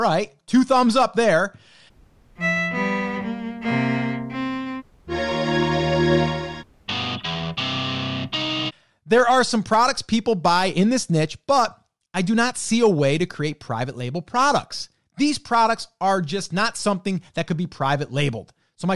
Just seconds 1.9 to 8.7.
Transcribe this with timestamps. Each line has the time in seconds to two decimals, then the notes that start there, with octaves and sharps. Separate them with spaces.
2.37 F3 E5
2.72 G3 B3
3.23 A#3
3.63 C3 A#3
4.31 C4
5.06 D#2 F4 C#5 A#5 G#6
6.89 G2 B2
7.24 E2
7.58 G2 C3
8.33 C2 D#4